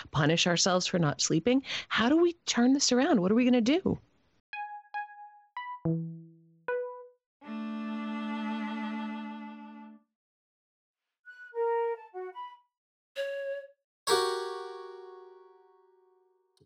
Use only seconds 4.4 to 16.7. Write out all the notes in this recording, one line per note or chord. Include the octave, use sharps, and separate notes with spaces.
G#5
G#5
B5
E3
B4
A3 D4
F#6
A#4
A5
F#4
B5
C#5
F#4 G4 A#4 C#5